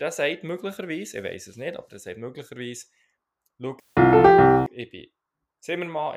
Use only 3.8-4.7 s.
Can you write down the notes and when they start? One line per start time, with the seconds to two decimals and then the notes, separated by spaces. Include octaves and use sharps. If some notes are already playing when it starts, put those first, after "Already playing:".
3.97 C2 F4
4.13 A4
4.18 F3
4.24 G4
4.38 C2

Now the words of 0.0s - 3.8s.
der sagt möglicherweise, ich weiß es nicht, aber der sagt möglicherweise, schau,